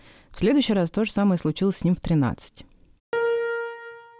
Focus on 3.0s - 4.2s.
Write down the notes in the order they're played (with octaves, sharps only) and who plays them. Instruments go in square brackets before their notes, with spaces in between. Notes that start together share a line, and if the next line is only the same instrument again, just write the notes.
[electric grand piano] A#4